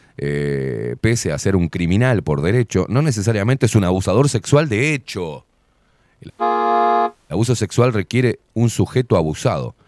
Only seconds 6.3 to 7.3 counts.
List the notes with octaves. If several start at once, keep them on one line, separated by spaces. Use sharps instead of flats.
A#3 F4 G#4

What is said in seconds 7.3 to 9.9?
abuso sexual requiere un sujeto abusado,